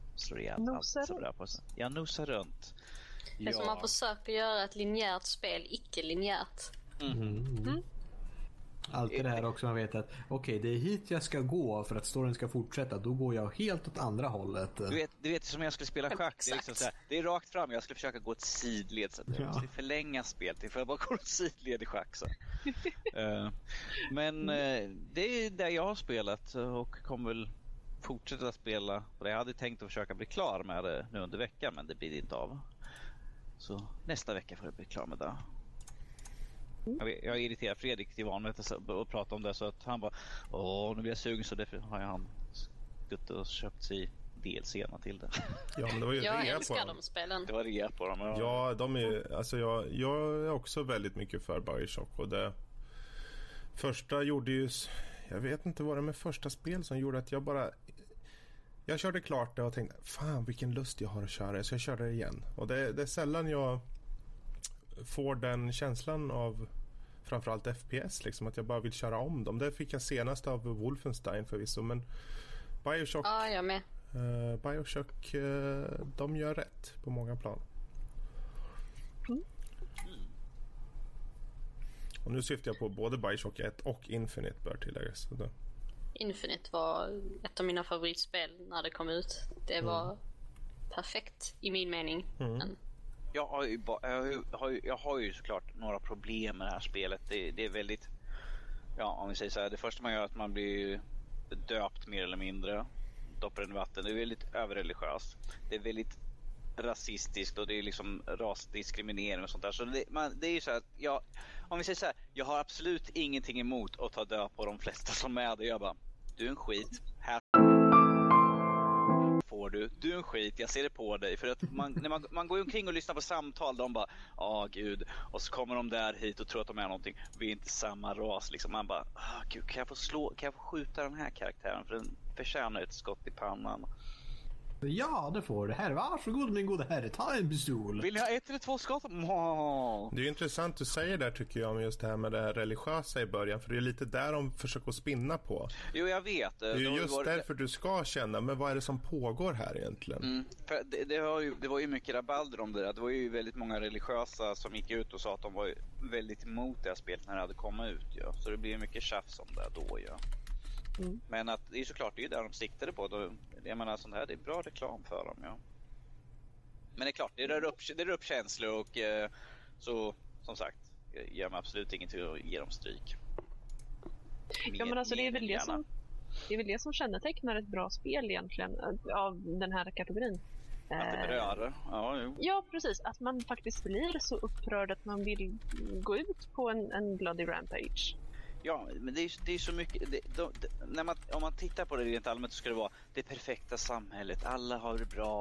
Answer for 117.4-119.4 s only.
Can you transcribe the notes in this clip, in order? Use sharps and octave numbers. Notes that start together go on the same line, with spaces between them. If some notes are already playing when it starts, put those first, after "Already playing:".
E3 A3 C4 E4 E6
D6
C6
E3 C4 E4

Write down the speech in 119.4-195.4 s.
får du, du är en skit, jag ser det på dig. För att man, när man, man går omkring och lyssnar på samtal, de bara, ja gud. Och så kommer de där hit och tror att de är någonting. Vi är inte samma ras liksom. Man bara, oh, gud kan jag få slå, kan jag få skjuta den här karaktären? För den förtjänar ett skott i pannan. Ja, det får du. Här, varsågod min gode herre. Ta en pistol. Vill ni ha ett eller två skott? Må. Det är intressant du säger där tycker jag om just det här med det religiösa i början. För det är lite där de försöker spinna på. Jo, jag vet. Det är ju just därför du ska känna, men vad är det som pågår här egentligen? Mm, för det, det, var ju, det var ju mycket rabalder om det där. Det var ju väldigt många religiösa som gick ut och sa att de var väldigt emot det här spelet när det hade kommit ut. Ja. Så det blir mycket tjafs om det då. Ja. Mm. Men att det är såklart, det är där de siktade på. Då, jag menar sånt här, det är bra reklam för dem. Ja. Men det är klart, det rör upp, det rör upp känslor och eh, så som sagt, ger mig absolut ingenting att ge dem stryk. ja men alltså det är väl det som det är väl det som kännetecknar ett bra spel egentligen av den här kategorin. Att det berör? Ja, jo. ja, precis. Att man faktiskt blir så upprörd att man vill gå ut på en, en bloody rampage. Ja, men det är, det är så mycket. Det, de, de, när man, om man tittar på det rent allmänt så ska det vara det perfekta samhället. Alla har det bra